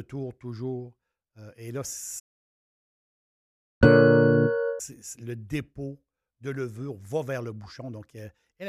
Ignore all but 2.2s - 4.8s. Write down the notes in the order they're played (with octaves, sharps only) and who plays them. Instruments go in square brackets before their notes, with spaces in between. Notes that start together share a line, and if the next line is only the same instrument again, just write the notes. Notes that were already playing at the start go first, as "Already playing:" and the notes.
[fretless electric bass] A#2 D3 [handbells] A#4 C#5 F#6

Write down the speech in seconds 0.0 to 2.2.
tour toujours. Euh, et là,